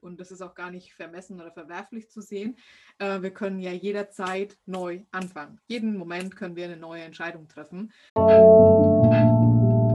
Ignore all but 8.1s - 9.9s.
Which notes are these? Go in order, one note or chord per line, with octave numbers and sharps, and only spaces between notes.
F#2 A3
F#3
G1
D3
A#2
A#1
A#1
G3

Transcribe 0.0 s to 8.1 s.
Und das ist auch gar nicht vermessen oder verwerflich zu sehen. Äh, wir können ja jederzeit neu anfangen. Jeden Moment können wir eine neue Entscheidung treffen,